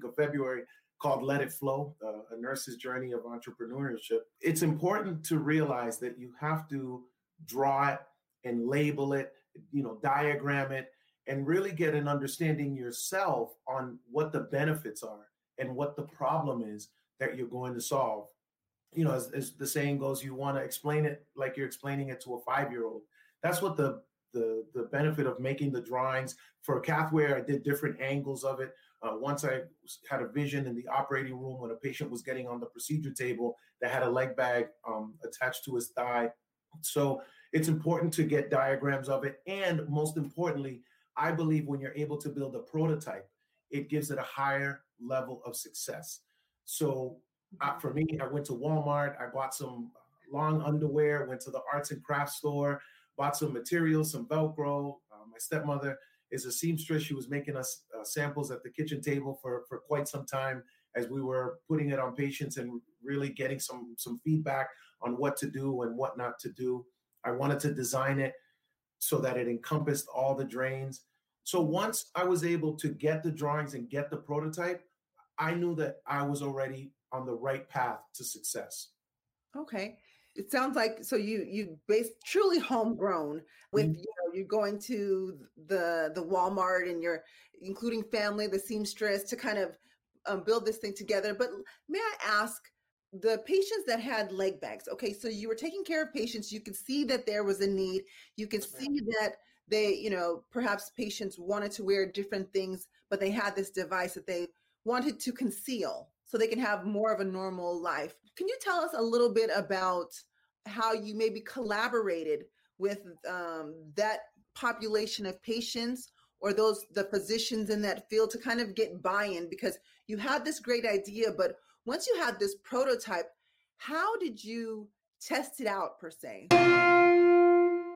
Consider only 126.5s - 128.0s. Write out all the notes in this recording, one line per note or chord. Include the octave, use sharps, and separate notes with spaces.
F4